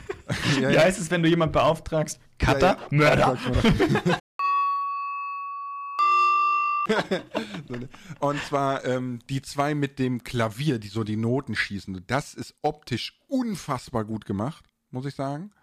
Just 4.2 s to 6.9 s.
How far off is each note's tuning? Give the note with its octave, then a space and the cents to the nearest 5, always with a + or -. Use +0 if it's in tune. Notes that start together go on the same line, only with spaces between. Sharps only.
C#6 +25
D6 +5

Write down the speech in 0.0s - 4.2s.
ja, wie heißt es, wenn du jemanden beauftragst? Cutter, Mörder.